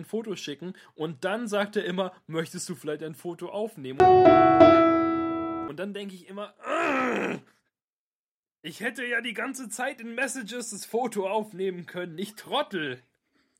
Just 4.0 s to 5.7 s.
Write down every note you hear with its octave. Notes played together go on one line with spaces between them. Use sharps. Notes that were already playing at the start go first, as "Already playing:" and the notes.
Already playing: F#4
E4
E4